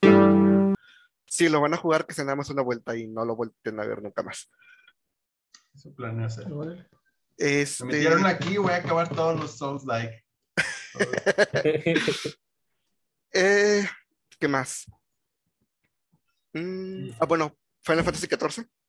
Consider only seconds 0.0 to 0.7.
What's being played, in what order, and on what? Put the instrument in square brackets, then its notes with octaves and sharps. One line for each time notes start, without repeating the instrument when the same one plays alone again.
[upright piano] G2 E3 A3 [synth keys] G3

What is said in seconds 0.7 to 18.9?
Si lo van a jugar, que sea nada más una vuelta y no lo vuelten a ver nunca más. Eso planeo hacer. Órale. Me Este, metieron aquí, voy a acabar todos los Souls like. eh, ¿qué más? Mm, ah, bueno, Final Fantasy XIV.